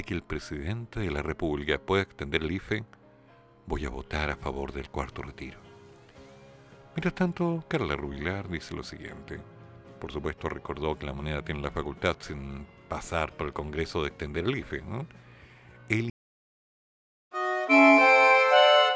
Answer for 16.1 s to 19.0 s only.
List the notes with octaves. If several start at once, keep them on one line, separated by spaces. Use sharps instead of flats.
F#4 D#5
C#4 A4 E5 C6 E6 D7
C5 G5
D5 F#5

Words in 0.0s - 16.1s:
que el presidente de la República pueda extender el IFE, voy a votar a favor del cuarto retiro. Mientras tanto, Carla Rubilar dice lo siguiente. Por supuesto recordó que la moneda tiene la facultad sin pasar por el Congreso de extender el IFE, el